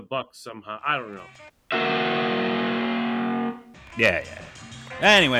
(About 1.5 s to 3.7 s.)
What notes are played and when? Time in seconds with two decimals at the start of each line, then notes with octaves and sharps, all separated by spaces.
1.72 A#3 F#4 E5